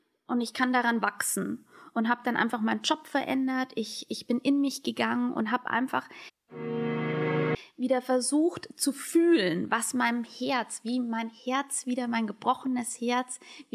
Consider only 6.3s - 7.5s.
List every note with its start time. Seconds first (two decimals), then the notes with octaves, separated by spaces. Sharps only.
6.51 C3 D#3 F#3 A#3